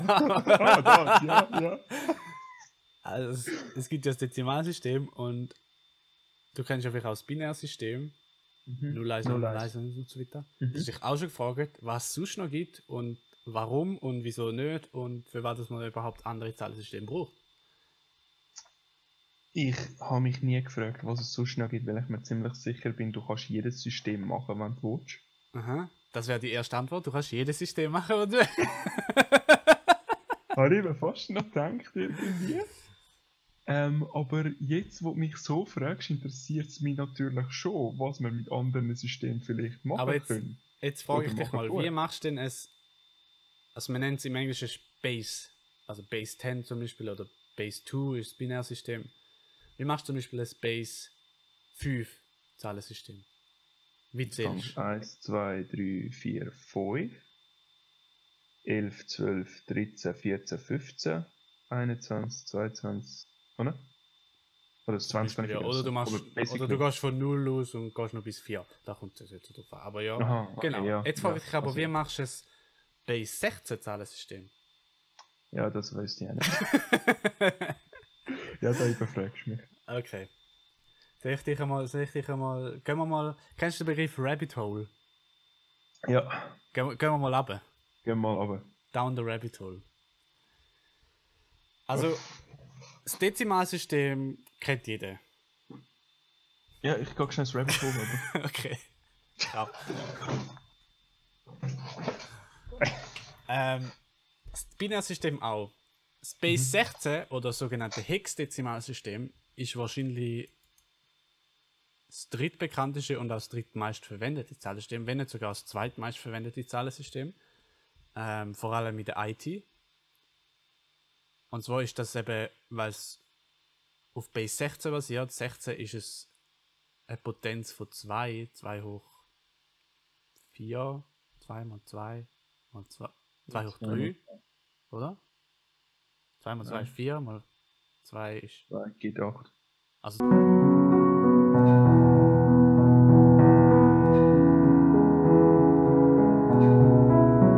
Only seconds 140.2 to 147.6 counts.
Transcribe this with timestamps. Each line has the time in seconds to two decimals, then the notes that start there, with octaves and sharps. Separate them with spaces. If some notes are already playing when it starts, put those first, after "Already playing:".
Already playing: B3 F#4
140.31 F#3
140.61 C#3
140.92 F#4
141.23 B3
141.54 B2
141.85 E2
142.15 E2
142.47 B3
142.77 B2
143.09 E2
143.39 E2
143.71 B3
144.01 E3
144.32 C#3
144.63 C#3
144.94 G#3
145.25 E3
145.56 C#3
145.86 C#3
146.18 G#3
146.49 B2
146.80 C#2
147.10 E4
147.41 F#3